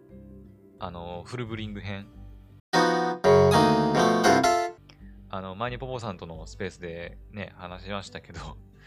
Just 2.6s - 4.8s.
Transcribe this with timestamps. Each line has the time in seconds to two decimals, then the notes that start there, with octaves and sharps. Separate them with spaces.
2.73 F3 B3 D#4 F#4
3.24 F#2 C#3
3.51 D2 D#3 A#3 G#5 D#6
3.95 B2 F3 A3
4.24 C2 G2 F4 A4 C5 F#5
4.44 F4 A4 E5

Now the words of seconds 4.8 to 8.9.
あの、前にポポさんとのスペースでね、話しましたけど、